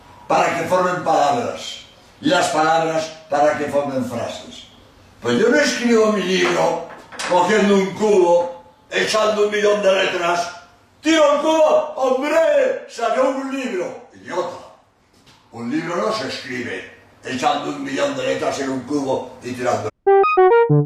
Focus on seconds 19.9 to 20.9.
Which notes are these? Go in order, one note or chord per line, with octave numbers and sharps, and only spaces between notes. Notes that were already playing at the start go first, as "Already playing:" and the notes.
G4
D#6
F#4
A#4
D3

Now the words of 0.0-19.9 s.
para que formen palabras, y las palabras para que formen frases. Pues yo no escribo mi libro cogiendo un cubo, echando un millón de letras, tiro el cubo, hombre, salió un libro, idiota. Un libro no se escribe echando un millón de letras en un cubo y tirando